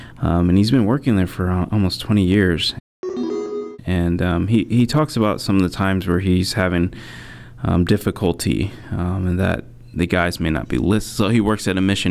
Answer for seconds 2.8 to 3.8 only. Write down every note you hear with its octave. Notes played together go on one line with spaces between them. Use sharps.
F#4
G4
B3
E4
G#4